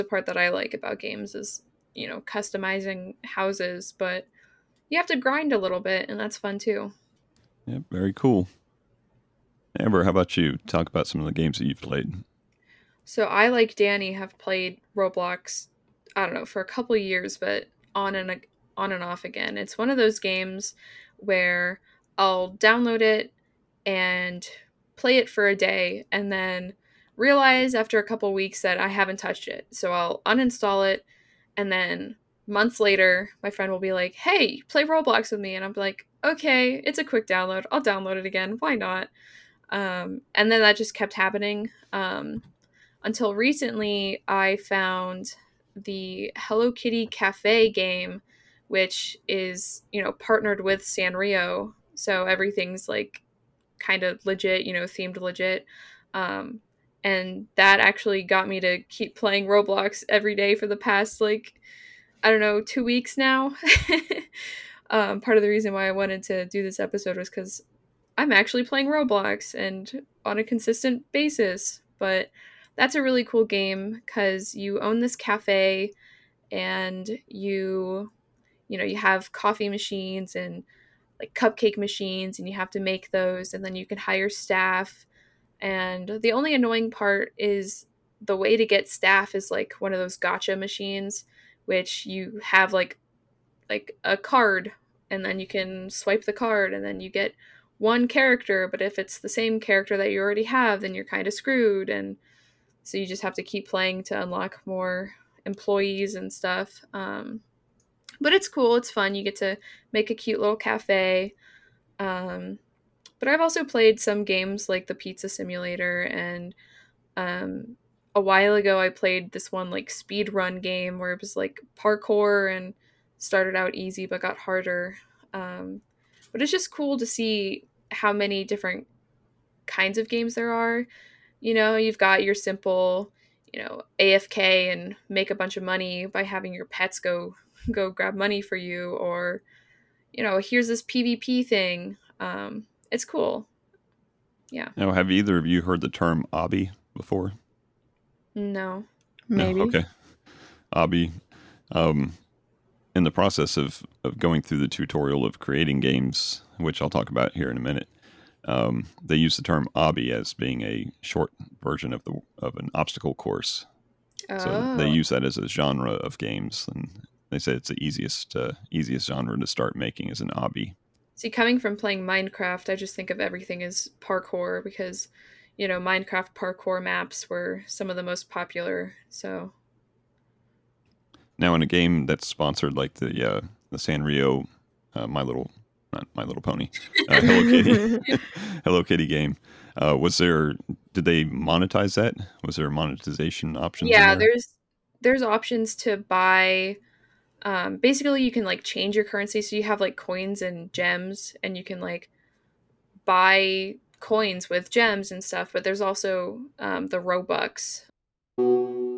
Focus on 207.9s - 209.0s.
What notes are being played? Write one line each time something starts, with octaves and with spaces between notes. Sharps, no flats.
B2